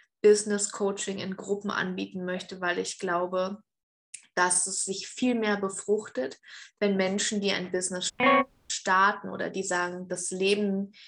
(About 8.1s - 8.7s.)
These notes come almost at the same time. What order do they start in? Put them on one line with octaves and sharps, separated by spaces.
B3 C4 C#5